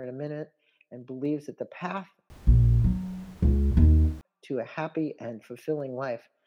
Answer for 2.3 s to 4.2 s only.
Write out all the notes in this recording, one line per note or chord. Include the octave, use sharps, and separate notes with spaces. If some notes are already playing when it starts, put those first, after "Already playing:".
A#1
F#3
C#2
D#2